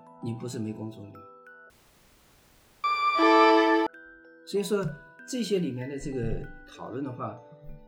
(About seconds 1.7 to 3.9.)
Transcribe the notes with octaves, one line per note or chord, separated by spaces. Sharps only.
D6
E4 A4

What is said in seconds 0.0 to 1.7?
你不是没工作吗？